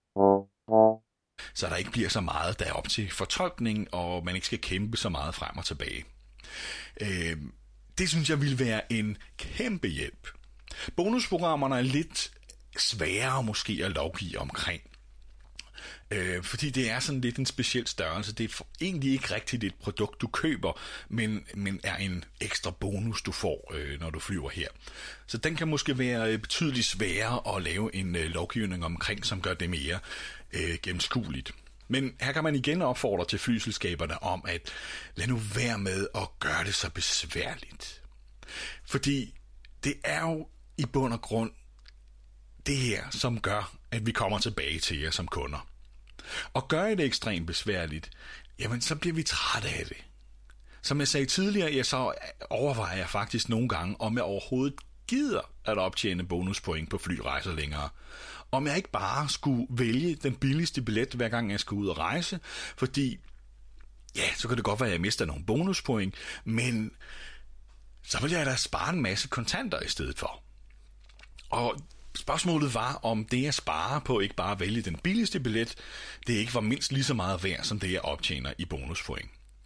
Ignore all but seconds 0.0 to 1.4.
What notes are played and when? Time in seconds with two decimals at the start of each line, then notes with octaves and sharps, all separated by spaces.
0.17 G2
0.70 A2